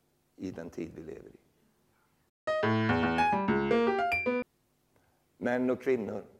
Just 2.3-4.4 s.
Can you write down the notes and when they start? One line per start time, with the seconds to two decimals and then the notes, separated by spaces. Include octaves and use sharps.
2.47 D#5
2.63 A2
2.89 E2
3.03 E2
3.18 G#5
3.32 G3
3.48 C#2
3.71 A#3
3.87 G4
3.99 F5
4.12 D7
4.26 B3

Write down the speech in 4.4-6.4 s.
Män och kvinnor